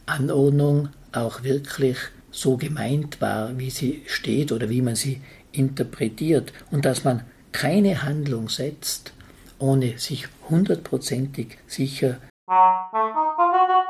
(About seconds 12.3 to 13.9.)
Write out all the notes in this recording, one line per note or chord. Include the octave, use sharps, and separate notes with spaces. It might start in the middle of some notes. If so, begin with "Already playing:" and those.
F#3
A3
D#4
F4
F#4
F#4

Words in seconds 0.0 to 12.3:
Anordnung auch wirklich so gemeint war, wie sie steht oder wie man sie interpretiert und dass man keine Handlung setzt, ohne sich hundertprozentig sicher